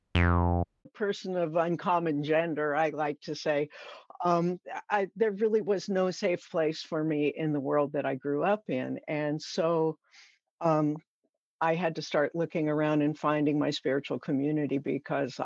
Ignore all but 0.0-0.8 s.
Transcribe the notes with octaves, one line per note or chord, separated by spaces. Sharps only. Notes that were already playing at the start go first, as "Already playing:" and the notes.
F2